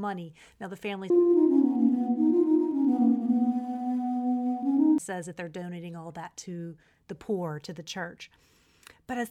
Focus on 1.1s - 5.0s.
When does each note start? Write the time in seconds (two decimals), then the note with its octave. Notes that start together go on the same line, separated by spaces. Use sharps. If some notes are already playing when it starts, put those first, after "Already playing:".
Already playing: F4
1.35 D#4
1.48 C#4
1.62 B3
1.76 A#3
1.90 B3
2.17 D#4
2.31 F4
2.44 D#4
2.59 D#4
2.72 C#4
2.86 B3
3.00 A#3
3.20 A#3
3.27 B3
4.64 C#4
4.78 D#4